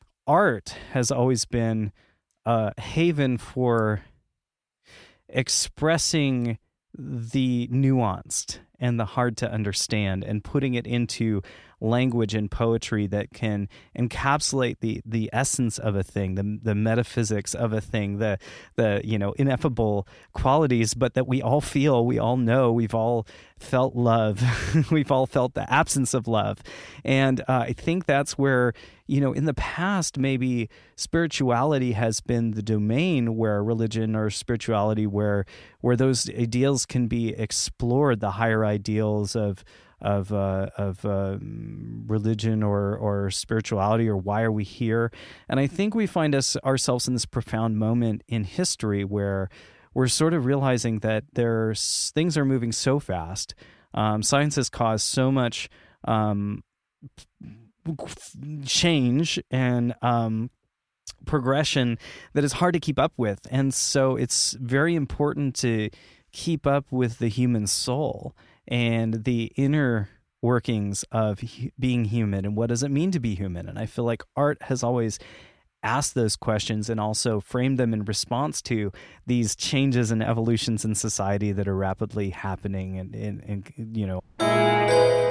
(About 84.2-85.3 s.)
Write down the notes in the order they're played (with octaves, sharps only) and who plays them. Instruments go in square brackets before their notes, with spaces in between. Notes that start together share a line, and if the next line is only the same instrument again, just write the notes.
[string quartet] A#2 G#3 [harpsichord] E4
[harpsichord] B4 C5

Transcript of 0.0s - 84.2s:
art has always been a haven for expressing the nuanced and the hard to understand and putting it into language and poetry that can encapsulate the the essence of a thing, the the metaphysics of a thing, the the you know ineffable qualities, but that we all feel, we all know, we've all felt love, we've all felt the absence of love, and uh, I think that's where you know in the past maybe spirituality has been the domain where religion or spirituality where where those ideals can be explored, the higher ideals of of uh, of uh, religion or or spirituality or why are we here? And I think we find us ourselves in this profound moment in history where we're sort of realizing that there's things are moving so fast. Um, science has caused so much um, change and um, progression that is hard to keep up with, and so it's very important to keep up with the human soul and the inner workings of being human and what does it mean to be human. And I feel like art has always asked those questions and also framed them in response to these changes and evolutions in society that are rapidly happening and, and, and, you know